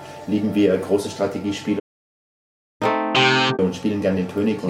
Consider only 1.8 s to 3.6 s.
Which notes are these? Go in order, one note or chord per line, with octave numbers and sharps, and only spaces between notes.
A3 C4 D#4
C3 G4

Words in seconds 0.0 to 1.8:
lieben wir große Strategiespiele